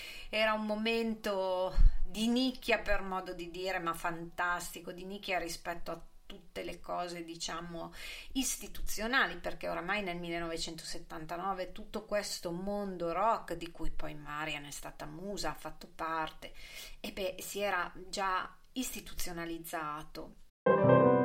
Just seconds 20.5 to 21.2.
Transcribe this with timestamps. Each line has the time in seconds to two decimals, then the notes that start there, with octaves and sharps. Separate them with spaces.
20.66 G3 C5
20.78 D5
20.83 C3
20.89 C5
21.00 B3 B4